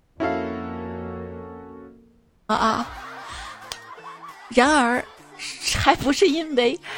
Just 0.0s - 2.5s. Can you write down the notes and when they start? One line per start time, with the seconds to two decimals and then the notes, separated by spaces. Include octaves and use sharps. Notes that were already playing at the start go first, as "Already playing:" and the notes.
0.20 F2 A#3 C#4 E4 F#4 A4 F5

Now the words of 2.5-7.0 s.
啊！然而。还不是因为